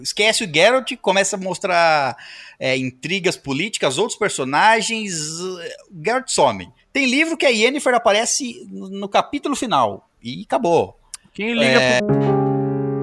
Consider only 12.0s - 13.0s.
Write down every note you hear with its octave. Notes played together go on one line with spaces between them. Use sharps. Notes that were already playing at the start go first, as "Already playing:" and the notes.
Already playing: G#3
C#3
G4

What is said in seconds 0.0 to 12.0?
Esquece o Geralt, começa a mostrar é, intrigas políticas, outros personagens. O Geralt some. Tem livro que a Yennefer aparece no, no capítulo final. E acabou. Quem liga É.